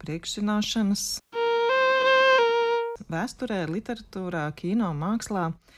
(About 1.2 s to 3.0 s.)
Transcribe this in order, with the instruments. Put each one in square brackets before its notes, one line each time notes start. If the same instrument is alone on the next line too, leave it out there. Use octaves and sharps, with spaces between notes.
[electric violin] A#4
C5
C5
A#4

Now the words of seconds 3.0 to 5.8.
vēsturē, literatūrā, kino, mākslā.